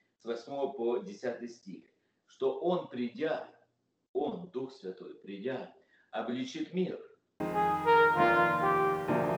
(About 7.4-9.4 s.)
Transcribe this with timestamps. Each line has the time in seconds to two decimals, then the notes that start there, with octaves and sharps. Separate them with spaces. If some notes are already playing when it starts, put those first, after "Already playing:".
Already playing: F2 D#3 G#3 C4 D#4
7.54 G#4
7.86 A#4
8.16 F1 D#2 D#3 A#3 D4 F4
8.63 G4
9.08 D2 C3 F3 A#3 D4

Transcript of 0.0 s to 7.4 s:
с 8 по 10 стих, что Он, придя, Он, Дух Святой, придя, обличит мир